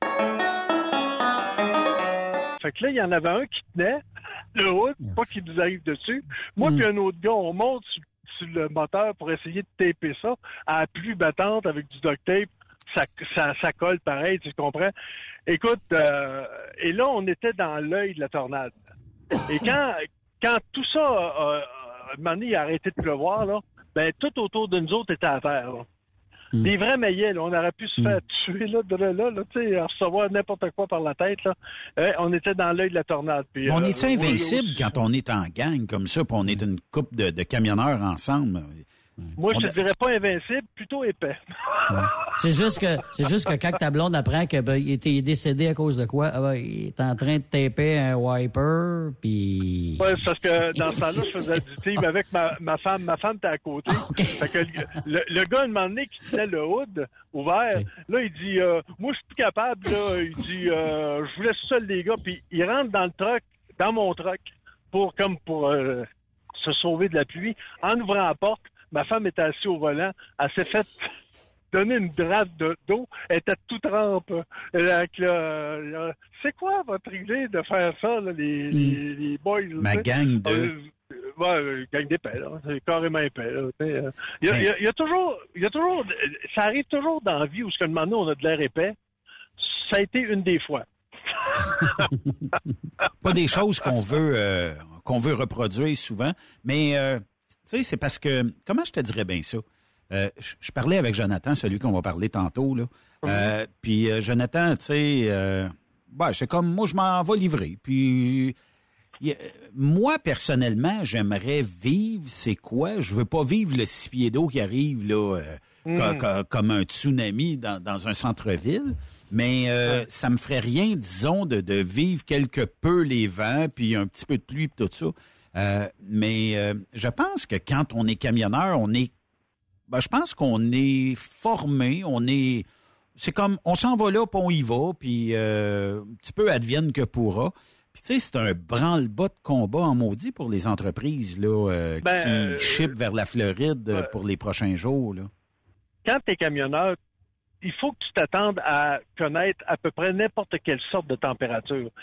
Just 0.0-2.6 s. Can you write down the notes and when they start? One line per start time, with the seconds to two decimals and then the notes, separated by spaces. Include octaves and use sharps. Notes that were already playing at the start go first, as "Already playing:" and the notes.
0.02 C#5
0.19 A3
0.39 F#4
0.69 E4
0.92 C#4
1.20 B3
1.38 G3
1.58 G#3
1.74 D#4
1.86 C#5
1.99 F#3
2.34 D4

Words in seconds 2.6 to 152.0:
Fait que là, il y en avait un qui tenait le hood, pas qu'il nous arrive dessus. Moi puis un autre gars, on monte sur, sur le moteur pour essayer de taper ça à la pluie battante avec du duct tape. Ça, ça, ça colle pareil, tu comprends? Écoute, euh, et là, on était dans l'œil de la tornade. Et quand, quand tout ça, a- a- a- arrêté de pleuvoir, là, ben, tout autour de nous autres était à terre, là. Des vrais maillets, là. On aurait pu se faire tuer, là, de là, là, là, tu sais, recevoir n'importe quoi par la tête, là. Euh, on était dans l'œil de la tornade. Puis, on euh, est oui, invincible oui, quand on est en gang comme ça, puis on est une couple de, de camionneurs ensemble. Moi, je te dirais pas invincible, plutôt épais. C'est juste que c'est juste que quand ta blonde apprend que ben, il était décédé à cause de quoi, ah ben, il est en train de taper un wiper, puis Ouais, parce que dans ce temps-là, je faisais du team avec ma, ma femme. Ma femme était à côté. Fait que le, le, le gars, un moment donné, qui tenait le hood ouvert, là, il dit, euh, moi, je suis plus capable, là. Il dit, euh, je vous laisse seul, les gars. Puis il rentre dans le truck, dans mon truck, pour, comme pour euh, se sauver de la pluie. En ouvrant la porte, ma femme était assise au volant. Elle s'est fait donner une drape de- d'eau. Elle était toute trempe. C'est quoi votre idée de faire ça, là, les, les, les boys? Ma gang de- Euh, Ouais, euh, gang d'épais, là. C'est carrément épais, sais, euh. Il y a, il y a- il y a toujours, il y a toujours, ça arrive toujours dans la vie où, ce que moment donné, on a de l'air épais. Ça a été une des fois. pas des choses qu'on veut euh, qu'on veut reproduire souvent, mais euh, tu sais, c'est parce que comment je te dirais bien ça? Euh, je, je parlais avec Jonathan, celui qu'on va parler tantôt là. Euh, puis euh, Jonathan, tu sais, euh, ben, c'est comme moi, je m'en vais livrer. Puis y moi personnellement, j'aimerais vivre. C'est quoi? Je veux pas vivre le six pieds d'eau qui arrive là, euh, Mm. co- co- comme un tsunami dans, dans un centre-ville. Mais euh, ça me ferait rien, disons, de, de vivre quelque peu les vents, puis un petit peu de pluie, puis tout ça. Euh, mais euh, je pense que quand on est camionneur, on est, ben, je pense qu'on est formé, on est, c'est comme, on s'en va là, puis on y va, puis euh, un petit peu advienne que pourra. Puis tu sais, c'est un branle-bas de combat en maudit pour les entreprises là euh, Ben, qui shippent vers la Floride euh, pour les prochains jours. Là. quand tu es camionneur, il faut que tu t'attendes à connaître à peu près n'importe quelle sorte de température.